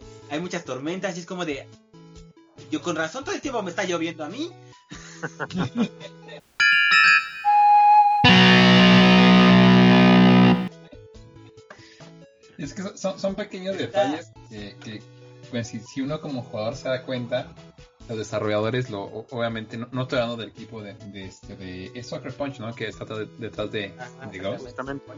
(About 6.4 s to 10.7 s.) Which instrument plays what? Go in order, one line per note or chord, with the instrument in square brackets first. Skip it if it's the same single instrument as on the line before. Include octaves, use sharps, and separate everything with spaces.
[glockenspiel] F6 G#6 A6 D7 D#7 F#7
F7
E6 A6 A#6 D#7 E7
G6 G#6 D#7
[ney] G#5
[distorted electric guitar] F#3 B3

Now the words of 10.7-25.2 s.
es que son, son pequeños detalles que, que pues, si, si, uno como jugador se da cuenta, los desarrolladores, lo, obviamente, no, no estoy hablando del equipo de, de, este, de Soccer Punch, ¿no? Que está detrás de, de Ghost.